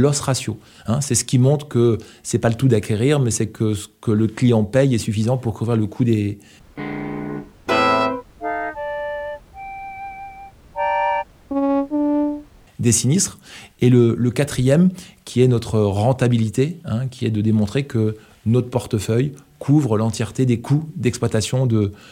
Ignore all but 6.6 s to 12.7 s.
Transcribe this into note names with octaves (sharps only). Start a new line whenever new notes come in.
D3 G#3
E2 A2 C4 B4 E5 B5
D#4 A4 F5
D5 A5
G5
D5 G5 A5 A#5
C#4
D4